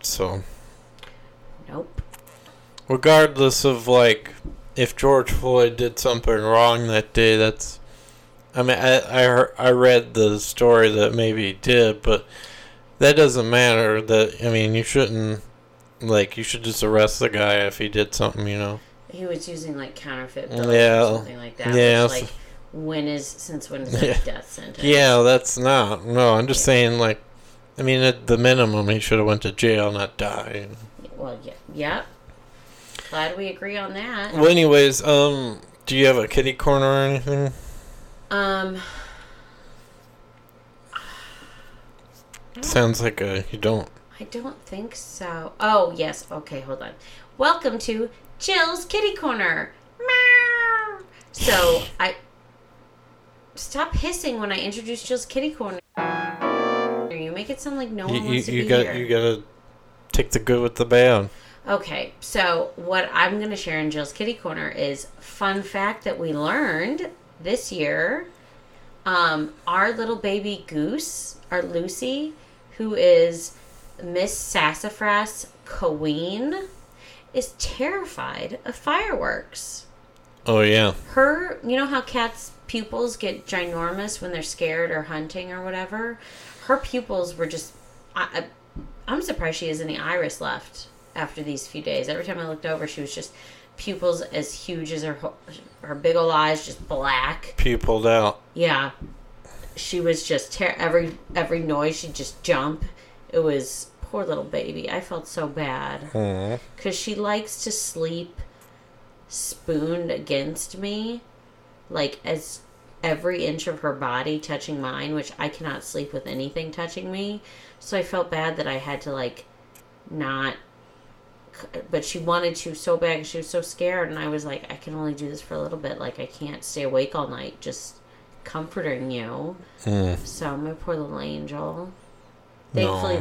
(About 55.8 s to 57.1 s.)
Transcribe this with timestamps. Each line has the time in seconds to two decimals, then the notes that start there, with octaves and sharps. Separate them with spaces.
55.97 A#1 E3 F#3 G#5
56.41 B2 A#3 C4 C#4 D#4 E4 D5